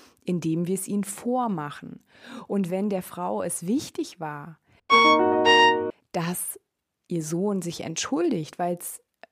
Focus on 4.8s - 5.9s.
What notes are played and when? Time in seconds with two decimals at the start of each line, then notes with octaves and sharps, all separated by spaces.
4.90 A#3 C#6
5.04 D#4
5.19 F#4
5.32 D#5
5.45 A#4 A#5